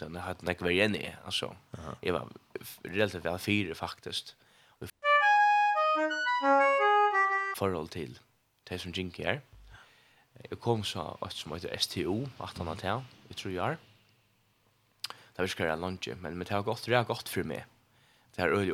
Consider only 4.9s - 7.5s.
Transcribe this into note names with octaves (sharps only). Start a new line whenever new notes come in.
D5
G#5
G#5
D#5
D#4
F#6
B5
C#4
C#5
G#4
G4
G4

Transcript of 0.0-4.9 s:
den hadde nek vært igjen i. Altså, jeg var relativt vel fire faktisk, i